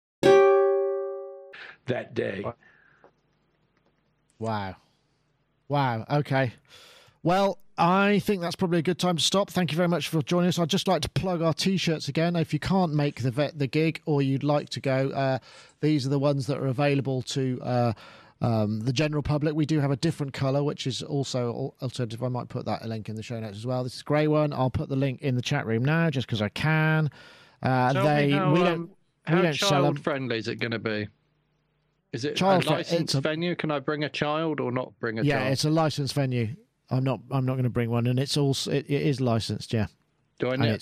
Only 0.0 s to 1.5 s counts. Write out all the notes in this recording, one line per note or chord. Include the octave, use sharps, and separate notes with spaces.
G4 C#5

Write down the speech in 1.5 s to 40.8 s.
that day. Wow. Wow. Okay. Well, I think that's probably a good time to stop. Thank you very much for joining us. I'd just like to plug our t-shirts again. If you can't make the vet, the gig or you'd like to go, uh, these are the ones that are available to uh, um, the general public. We do have a different colour, which is also al- alternative. I might put that link in the show notes as well. This is grey one. I'll put the link in the chat room now, just because I can. Uh, Tell they how, we um, don't we how don't child friendly is it going to be? Is it Child a licensed a- venue? Can I bring a child or not bring a Yeah, child? Yeah, it's a licensed venue. I'm not. I'm not going to bring one, and it's also it, it is licensed. Yeah. Do I need?